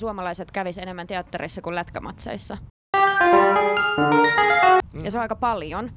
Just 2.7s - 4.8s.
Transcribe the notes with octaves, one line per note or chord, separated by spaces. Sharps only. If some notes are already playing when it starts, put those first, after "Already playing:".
G4
G6
F4
G3
G#4
F6
D3
A#4
A#6
G#4
F5
F#4